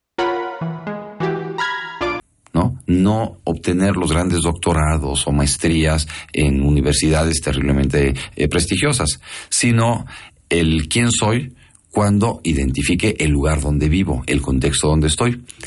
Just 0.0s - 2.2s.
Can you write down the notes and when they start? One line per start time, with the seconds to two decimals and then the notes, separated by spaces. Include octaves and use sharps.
0.18 F4 A#4 C#5 F#5 B5
0.61 E3
0.87 G#3
1.20 E3 F#4 G4
1.58 A#5 B5 F6 G#6
2.00 B1 D4 F4 D5 D6 D7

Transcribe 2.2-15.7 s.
¿no? No obtener los grandes doctorados o maestrías en universidades terriblemente eh, prestigiosas, sino el quién soy cuando identifique el lugar donde vivo, el contexto donde estoy.